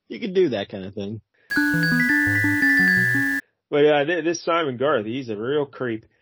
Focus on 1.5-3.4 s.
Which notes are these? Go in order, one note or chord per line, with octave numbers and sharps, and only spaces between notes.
G#6
D4 F#6
E3
G#6
B3
B6
D4 A6
G#2
B6
D4
C#4 A6
B6
F#3 A6
G#6
B2
C#4